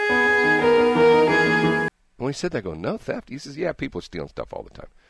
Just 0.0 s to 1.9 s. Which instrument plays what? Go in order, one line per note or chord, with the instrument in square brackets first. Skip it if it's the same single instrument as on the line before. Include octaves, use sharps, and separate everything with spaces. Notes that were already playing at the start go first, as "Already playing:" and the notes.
Already playing: [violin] G#4
[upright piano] B3
B3
D#3
[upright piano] B3 [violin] A#4
[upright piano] B3
[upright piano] E3 [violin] A#4
[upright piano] D#4
[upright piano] E3 [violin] G#4
[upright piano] A#3
E3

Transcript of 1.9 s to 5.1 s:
And when he said that, I go, no theft. He says, yeah, people are stealing stuff all the time.